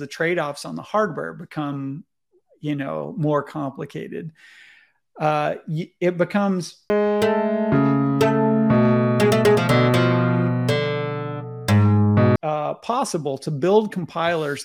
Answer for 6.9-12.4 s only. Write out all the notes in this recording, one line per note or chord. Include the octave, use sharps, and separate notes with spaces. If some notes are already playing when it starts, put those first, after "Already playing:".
Already playing: G#3
A3
C#3
A3
B2
G#3
A3
G#3
F3
B2 D3
F3
D3
G#2
B2